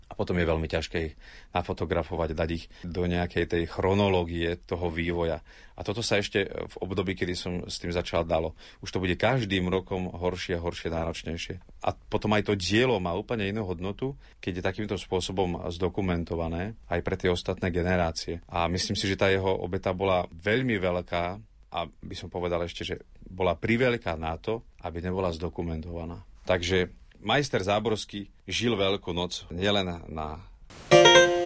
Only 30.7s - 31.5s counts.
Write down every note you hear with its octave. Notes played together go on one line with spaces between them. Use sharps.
F3 D5
A#4
C5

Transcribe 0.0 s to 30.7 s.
A potom je veľmi ťažké ich nafotografovať, dať ich do nejakej tej chronológie toho vývoja. A toto sa ešte v období, kedy som s tým začal, dalo. Už to bude každým rokom horšie a horšie, náročnejšie. A potom aj to dielo má úplne inú hodnotu, keď je takýmto spôsobom zdokumentované aj pre tie ostatné generácie. A myslím si, že tá jeho obeta bola veľmi veľká a by som povedal ešte, že bola priveľká na to, aby nebola zdokumentovaná. Takže majster Záborský žil Veľkú noc nielen na